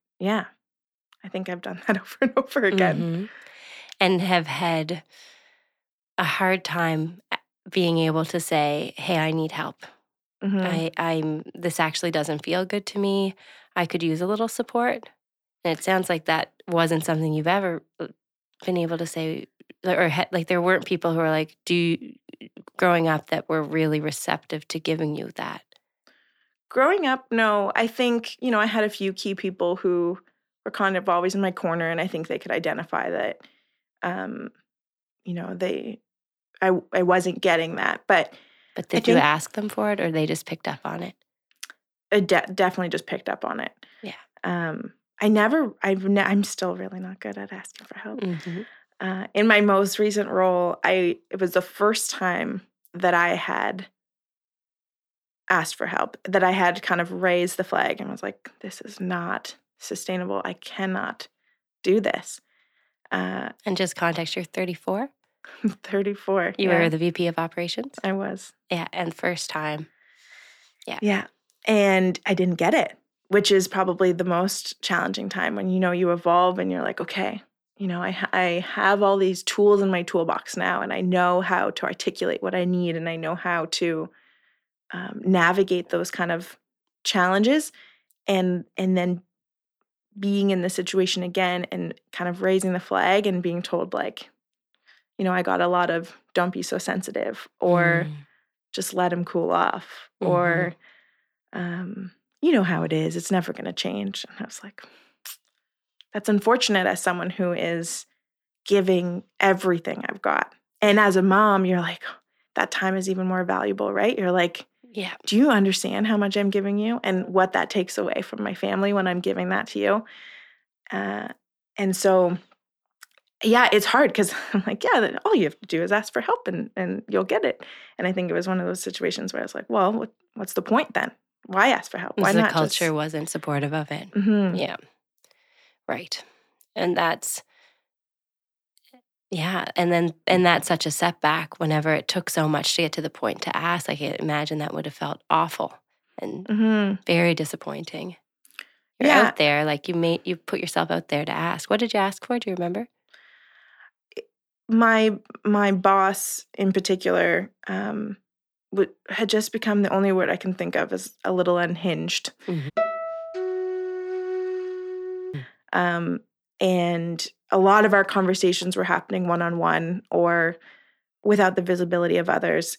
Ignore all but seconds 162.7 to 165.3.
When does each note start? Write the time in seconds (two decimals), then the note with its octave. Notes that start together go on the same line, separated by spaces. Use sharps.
162.77 E5
163.34 F#4